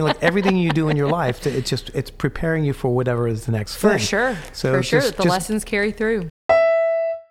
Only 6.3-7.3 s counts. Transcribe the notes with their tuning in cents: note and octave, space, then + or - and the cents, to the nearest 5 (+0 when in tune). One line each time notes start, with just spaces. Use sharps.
E5 +0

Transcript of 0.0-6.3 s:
Like everything you do in your life, it's just it's preparing you for whatever is the next for thing. sure. So for sure, the just, lessons carry through.